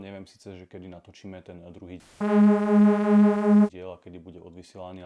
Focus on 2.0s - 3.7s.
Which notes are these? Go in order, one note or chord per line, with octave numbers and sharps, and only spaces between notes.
G#3